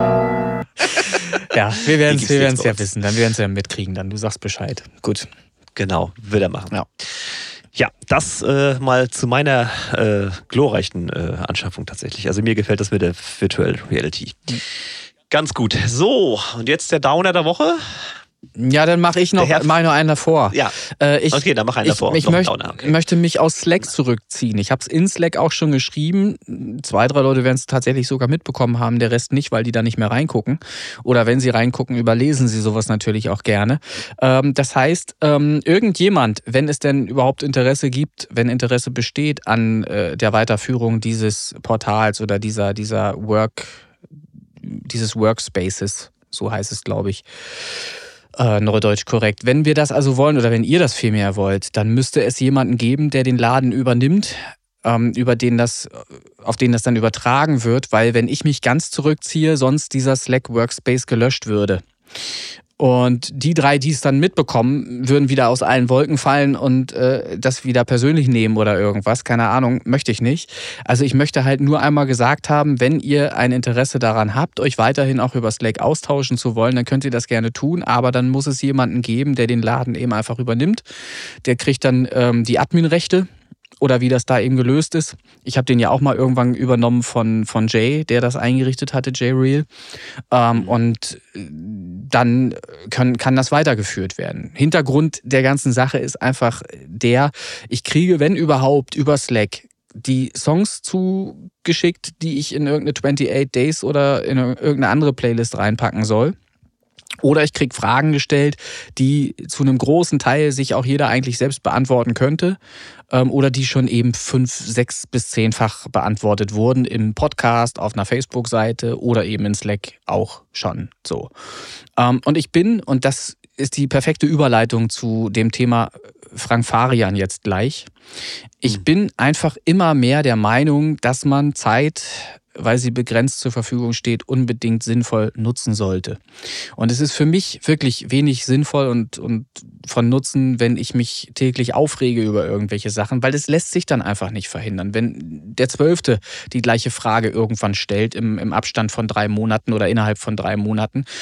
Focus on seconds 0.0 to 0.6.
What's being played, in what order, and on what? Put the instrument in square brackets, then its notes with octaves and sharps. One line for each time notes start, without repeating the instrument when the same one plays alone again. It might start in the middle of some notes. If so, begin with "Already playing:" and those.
Already playing: [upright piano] B1 B2 A#3 E5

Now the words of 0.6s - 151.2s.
ja, wir werden es wir werden's ja wissen. Dann werden es ja mitkriegen. Dann du sagst Bescheid. Gut. Genau, will er machen. Ja. Ja, das äh, mal zu meiner äh, glorreichen äh, Anschaffung tatsächlich. Also mir gefällt das mit der Virtual Reality. Mhm. Ganz gut. So, und jetzt der Downer der Woche. Ja, dann mache ich noch, mach ich noch einen davor. Ja. Äh, ich, Okay, dann mach einen ich, davor. Ich, einen möcht, Downer, okay. möchte mich aus Slack zurückziehen. Ich habe es in Slack auch schon geschrieben. Zwei, drei Leute werden es tatsächlich sogar mitbekommen haben, der Rest nicht, weil die da nicht mehr reingucken. Oder wenn sie reingucken, überlesen sie sowas natürlich auch gerne. Ähm, das heißt, ähm, irgendjemand, wenn es denn überhaupt Interesse gibt, wenn Interesse besteht an äh, der Weiterführung dieses Portals oder dieser, dieser Work, dieses Workspaces, so heißt es, glaube ich, äh, Neudeutsch korrekt. Wenn wir das also wollen oder wenn ihr das vielmehr wollt, dann müsste es jemanden geben, der den Laden übernimmt, ähm, über den das, auf den das dann übertragen wird, weil wenn ich mich ganz zurückziehe, sonst dieser Slack Workspace gelöscht würde. Und die drei, die es dann mitbekommen, würden wieder aus allen Wolken fallen und äh, das wieder persönlich nehmen oder irgendwas. Keine Ahnung, möchte ich nicht. Also ich möchte halt nur einmal gesagt haben, wenn ihr ein Interesse daran habt, euch weiterhin auch über Slack austauschen zu wollen, dann könnt ihr das gerne tun. Aber dann muss es jemanden geben, der den Laden eben einfach übernimmt. Der kriegt dann ähm, die Adminrechte oder wie das da eben gelöst ist. Ich habe den ja auch mal irgendwann übernommen von, von Jay, der das eingerichtet hatte, Jay Real. Ähm, mhm. und äh, dann kann, kann das weitergeführt werden. Hintergrund der ganzen Sache ist einfach der, ich kriege, wenn überhaupt, über Slack die Songs zugeschickt, die ich in irgendeine 28 Days oder in irgendeine andere Playlist reinpacken soll. Oder ich kriege Fragen gestellt, die zu einem großen Teil sich auch jeder eigentlich selbst beantworten könnte. Ähm, oder die schon eben fünf, sechs bis zehnfach beantwortet wurden im Podcast, auf einer Facebook-Seite oder eben in Slack auch schon so. Ähm, und ich bin, und das ist die perfekte Überleitung zu dem Thema Frank Farian jetzt gleich. Ich hm. bin einfach immer mehr der Meinung, dass man Zeit weil sie begrenzt zur Verfügung steht, unbedingt sinnvoll nutzen sollte. Und es ist für mich wirklich wenig sinnvoll und, und von Nutzen, wenn ich mich täglich aufrege über irgendwelche Sachen, weil das lässt sich dann einfach nicht verhindern. Wenn der Zwölfte die gleiche Frage irgendwann stellt im, im Abstand von drei Monaten oder innerhalb von drei Monaten